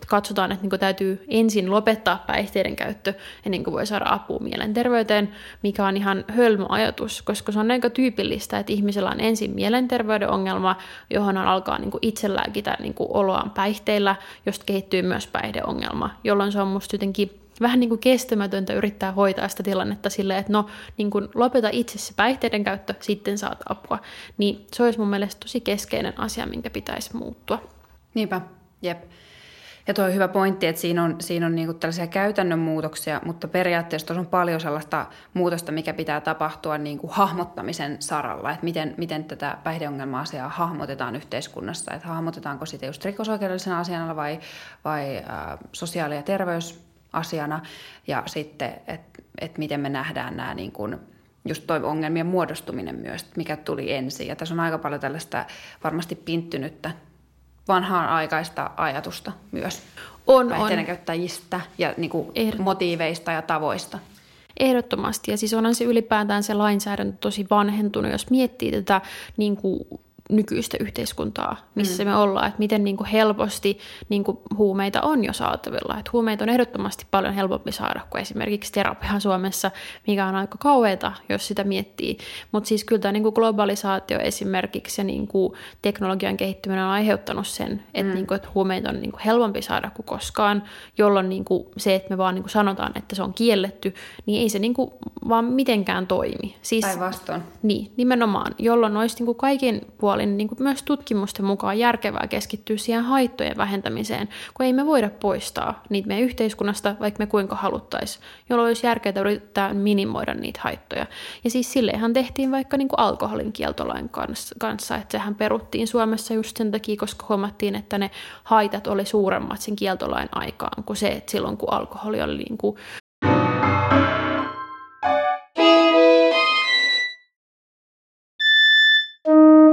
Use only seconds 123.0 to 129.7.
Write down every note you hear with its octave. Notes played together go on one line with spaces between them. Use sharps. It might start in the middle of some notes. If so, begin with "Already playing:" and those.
G#2 B2 D3 F3 F#3
G2 B2 G#5 E6 C7
B1 F#2 C#5 E6 G6
C6
D5 F#5 G#5
E4 G#4
E4 B4
C6 D#6
B6
A6
D#4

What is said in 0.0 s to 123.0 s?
Että katsotaan, että niin kuin täytyy ensin lopettaa päihteiden käyttö ennen kuin voi saada apua mielenterveyteen, mikä on ihan hölmö ajatus, koska se on aika tyypillistä, että ihmisellä on ensin mielenterveyden ongelma, johon on alkaa niin kuin itse lääkitä niin oloaan päihteillä, josta kehittyy myös päihdeongelma, jolloin se on musta jotenkin vähän niin kuin kestämätöntä yrittää hoitaa sitä tilannetta silleen, että no niin kuin lopeta itse se päihteiden käyttö, sitten saat apua. Niin se olisi mun mielestä tosi keskeinen asia, minkä pitäisi muuttua. Niinpä, jep. Ja tuo on hyvä pointti, että siinä on, siinä on niinku tällaisia käytännön muutoksia, mutta periaatteessa on paljon sellaista muutosta, mikä pitää tapahtua niinku hahmottamisen saralla, että miten, miten tätä päihdeongelma-asiaa hahmotetaan yhteiskunnassa, että hahmotetaanko sitä just rikosoikeudellisena asiana vai, vai äh, sosiaali- ja terveys asiana ja sitten, että et miten me nähdään nämä niin kuin, just toi ongelmien muodostuminen myös, mikä tuli ensin. Ja tässä on aika paljon tällaista varmasti pinttynyttä vanhaan aikaista ajatusta myös on, on. käyttäjistä ja niin kuin motiiveista ja tavoista. Ehdottomasti. Ja siis onhan se ylipäätään se lainsäädäntö tosi vanhentunut, jos miettii tätä niin kuin nykyistä yhteiskuntaa, missä mm. me ollaan, että miten niin kuin helposti niin kuin huumeita on jo saatavilla. Että huumeita on ehdottomasti paljon helpompi saada kuin esimerkiksi terapia Suomessa, mikä on aika kauheata, jos sitä miettii. Mutta siis kyllä tämä niin kuin globalisaatio esimerkiksi ja niin kuin teknologian kehittyminen on aiheuttanut sen, että, mm. niin kuin, että huumeita on niin kuin helpompi saada kuin koskaan, jolloin niin kuin se, että me vaan niin kuin sanotaan, että se on kielletty, niin ei se niin kuin vaan mitenkään toimi. Siis, Päinvastoin. Niin, nimenomaan, jolloin olisi niin kuin kaikin puolin puolin niin kuin myös tutkimusten mukaan järkevää keskittyä siihen haittojen vähentämiseen, kun ei me voida poistaa niitä meidän yhteiskunnasta, vaikka me kuinka haluttaisiin, jolloin olisi järkeää yrittää minimoida niitä haittoja. Ja siis sillehän tehtiin vaikka niin kuin alkoholin kieltolain kanssa, että sehän peruttiin Suomessa just sen takia, koska huomattiin, että ne haitat oli suuremmat sen kieltolain aikaan kuin se, että silloin kun alkoholi oli niin kuin,